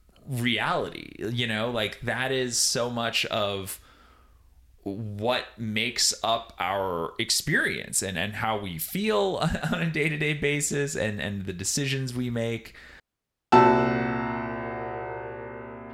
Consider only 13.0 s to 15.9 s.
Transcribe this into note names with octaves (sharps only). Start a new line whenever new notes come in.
C2 A#2 F#4 F#5 A5 E6